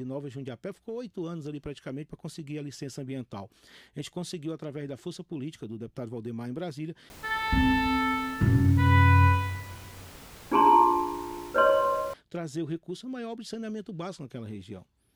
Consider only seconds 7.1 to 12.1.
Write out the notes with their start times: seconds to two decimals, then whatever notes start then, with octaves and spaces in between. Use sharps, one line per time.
7.24 A4
7.52 C4
8.41 F#2 C3
8.78 B4
10.51 D4 F4 G#4 A5 A#5 C6
11.54 B4 C#5 D#5 C6